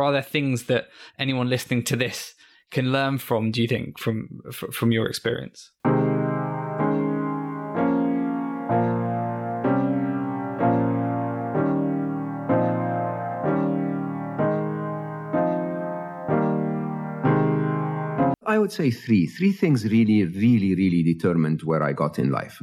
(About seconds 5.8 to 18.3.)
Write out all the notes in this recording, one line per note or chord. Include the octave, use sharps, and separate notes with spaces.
C3 D#3 G#3 D#4
D#3 G#3 C#4
F3 A#3 C#4
A#2 F3 A#3
C3 G3 C#4
A#2 F3 A#3 C#4
D#3 G3 C#4
A#2 F3 C4 D#4
D#3 G3 C#4
D#3 G#3 D#4
F3 C4 D#4
D#3 G3 A#3
C3 D#3 G#3
C#3 F3 C4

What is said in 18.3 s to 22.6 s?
I would say three. Three things really, really, really determined where I got in life.